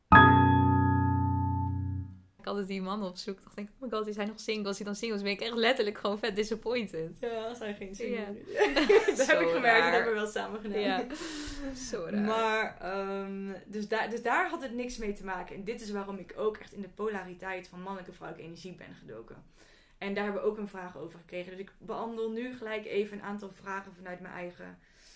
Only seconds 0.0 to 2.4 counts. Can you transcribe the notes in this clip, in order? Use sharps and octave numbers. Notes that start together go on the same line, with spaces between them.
F#2 B2 A5 D#6 G#6